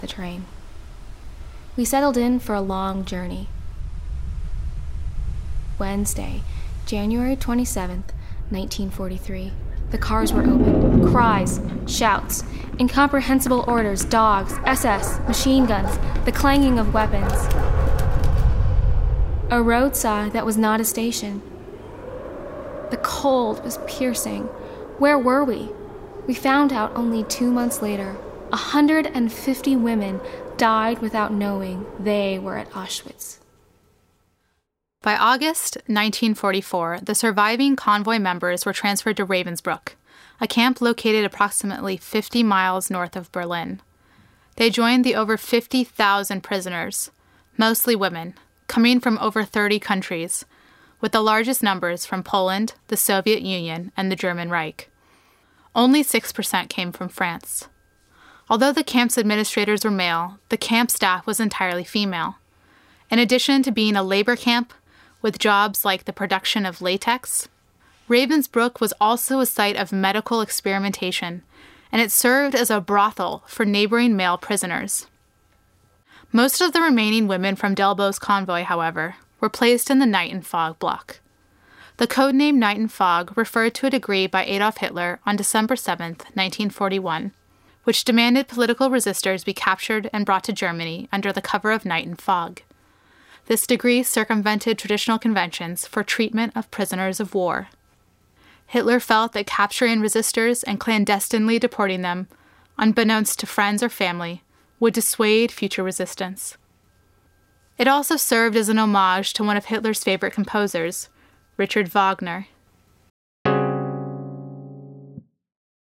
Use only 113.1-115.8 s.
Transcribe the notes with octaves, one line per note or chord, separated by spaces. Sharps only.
C#3 G3 C4 F#4 G#4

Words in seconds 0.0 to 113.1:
the train. We settled in for a long journey. Wednesday, January 27th, 1943. The cars were opened. Cries, shouts, incomprehensible orders, dogs, SS, machine guns, the clanging of weapons. A road sign that was not a station. The cold was piercing. Where were we? We found out only two months later. 150 women died without knowing they were at Auschwitz. By August 1944, the surviving convoy members were transferred to Ravensbrück, a camp located approximately 50 miles north of Berlin. They joined the over 50,000 prisoners, mostly women, coming from over 30 countries, with the largest numbers from Poland, the Soviet Union, and the German Reich. Only 6% came from France. Although the camp's administrators were male, the camp staff was entirely female. In addition to being a labor camp, with jobs like the production of latex. Ravensbrück was also a site of medical experimentation, and it served as a brothel for neighboring male prisoners. Most of the remaining women from Delbo's convoy, however, were placed in the Night and Fog block. The codename Night and Fog referred to a decree by Adolf Hitler on December 7, 1941, which demanded political resistors be captured and brought to Germany under the cover of night and fog. This decree circumvented traditional conventions for treatment of prisoners of war. Hitler felt that capturing resistors and clandestinely deporting them, unbeknownst to friends or family, would dissuade future resistance. It also served as an homage to one of Hitler's favorite composers, Richard Wagner.